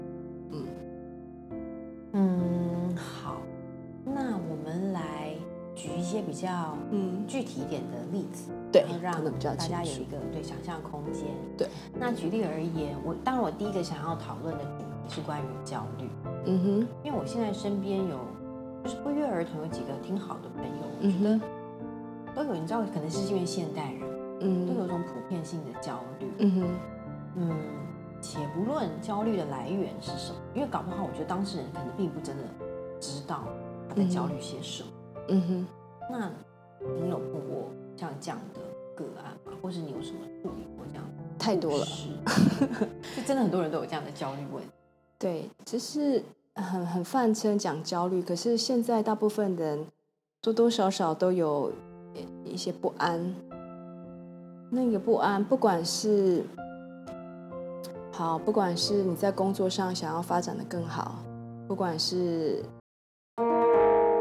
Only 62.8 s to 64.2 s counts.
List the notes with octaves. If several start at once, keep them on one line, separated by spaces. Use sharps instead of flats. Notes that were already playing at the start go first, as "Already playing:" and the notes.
A#3
E4
A#3
G#3